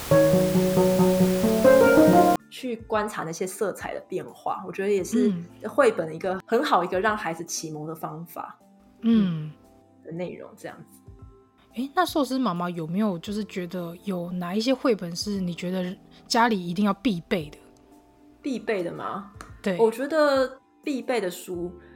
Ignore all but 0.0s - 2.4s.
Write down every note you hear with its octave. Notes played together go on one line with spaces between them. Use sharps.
D#3 C#5
F#3
F#3
F#3
F#3
F#3
A3
C#4 C5
A#4
C#4
D#4
F#3
F4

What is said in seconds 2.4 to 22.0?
去观察那些色彩的变化，我觉得也是绘本一个很好一个让孩子启蒙的方法。嗯，的内容这样子。那寿司妈妈有没有就是觉得有哪一些绘本是你觉得家里一定要必备的？必备的吗？对，我觉得必备的书。